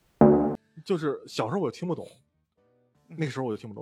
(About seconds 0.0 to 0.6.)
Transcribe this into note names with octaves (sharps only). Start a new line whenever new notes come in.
D2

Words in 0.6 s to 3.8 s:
就是小时候我就听不懂，那个时候我就听不懂。